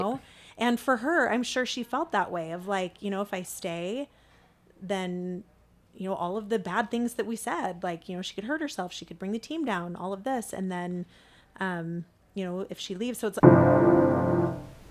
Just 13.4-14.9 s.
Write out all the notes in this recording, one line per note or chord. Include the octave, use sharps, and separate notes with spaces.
G1 A2 C3 F3